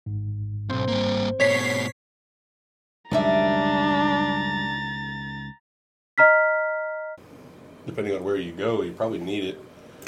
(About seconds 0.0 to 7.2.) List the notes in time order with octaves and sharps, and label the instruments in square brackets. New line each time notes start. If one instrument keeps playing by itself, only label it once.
[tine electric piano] G#1 G#2
[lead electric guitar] B1 G2 [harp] C4
[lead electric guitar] G3 A#3
[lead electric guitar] G#2 B2 [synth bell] C#5 B6 C7
[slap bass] C#2 D#3 [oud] F#2 G3 E5 [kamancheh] D4 [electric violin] A#5 A6
[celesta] D#5 A#5 F6 B6